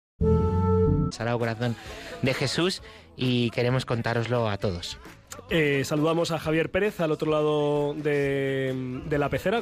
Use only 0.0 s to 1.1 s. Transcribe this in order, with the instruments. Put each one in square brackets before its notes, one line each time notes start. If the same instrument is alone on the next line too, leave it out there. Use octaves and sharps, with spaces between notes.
[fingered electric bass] E2 B2 G#3 [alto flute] A4
[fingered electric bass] F#2
G1 F2 D3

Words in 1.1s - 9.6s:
Sagrado Corazón de Jesús y queremos contároslo a todos. Eh, saludamos a Javier Pérez al otro lado de, de la pecera.